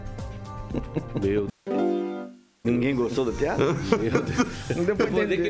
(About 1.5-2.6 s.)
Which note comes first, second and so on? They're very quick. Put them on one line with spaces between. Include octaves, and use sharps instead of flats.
G3 B3 D4 F4